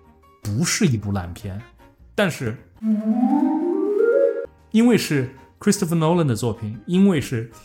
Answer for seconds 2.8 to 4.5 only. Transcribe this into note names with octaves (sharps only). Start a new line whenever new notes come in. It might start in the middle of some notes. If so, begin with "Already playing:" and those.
A3
G#3
A3
B3
C4
D4
D#4
F4
G4
G#4
A#4
C#5